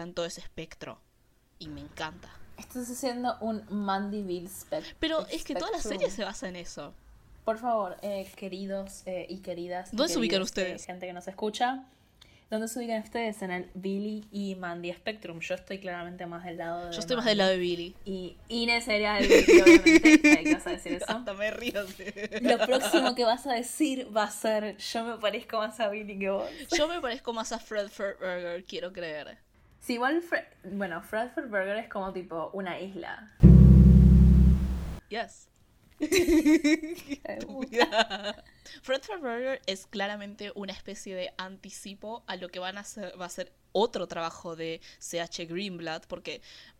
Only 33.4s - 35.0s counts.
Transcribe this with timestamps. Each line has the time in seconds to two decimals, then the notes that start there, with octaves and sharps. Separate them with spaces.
33.43 C2 E3 F#3